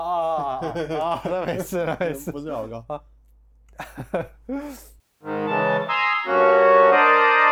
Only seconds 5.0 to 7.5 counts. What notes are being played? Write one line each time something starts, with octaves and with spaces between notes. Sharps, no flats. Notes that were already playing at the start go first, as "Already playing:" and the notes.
G#2 D#3
C#3 E3 G#3 A5
G#5 A#5 C6 D#6 E6
G2 A#3 C#4 F#4
D4 A#4 C5 D5 D#5 D#6